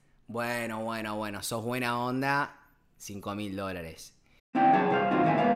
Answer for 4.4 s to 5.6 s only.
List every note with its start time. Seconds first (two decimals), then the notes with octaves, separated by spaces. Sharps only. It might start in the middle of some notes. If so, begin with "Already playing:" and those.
4.55 C4 D4 E4 G5
4.73 F#3 G#4 C#5 A5
4.90 C2 C5 F5
5.11 E2 A#2 C4 D#4 F4 F#4
5.24 D#2 A2 A#3 F#4 E5 G#5
5.38 G#3 A#3 B3 F5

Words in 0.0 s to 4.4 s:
bueno, bueno, bueno, sos buena onda, 5 mil dólares.